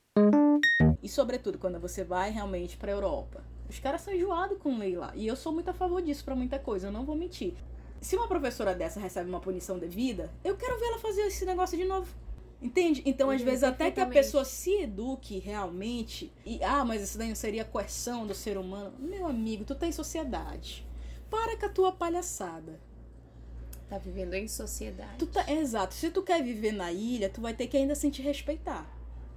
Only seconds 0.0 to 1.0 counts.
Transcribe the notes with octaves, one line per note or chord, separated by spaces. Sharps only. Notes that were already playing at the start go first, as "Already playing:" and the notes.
G#3
D4
A#6
D#2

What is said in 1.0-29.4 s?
e sobretudo quando você vai realmente para a Europa, os caras são enjoados com lei lá. E eu sou muito a favor disso para muita coisa, eu não vou mentir. Se uma professora dessa recebe uma punição devida, eu quero ver ela fazer esse negócio de novo. Entende? Então, às vezes, até que a pessoa se eduque realmente, e ah, mas isso daí não seria coerção do ser humano. Meu amigo, tu tá em sociedade. Para com a tua palhaçada. Tá vivendo em sociedade. Tu tá, exato. Se tu quer viver na ilha, tu vai ter que ainda assim te respeitar.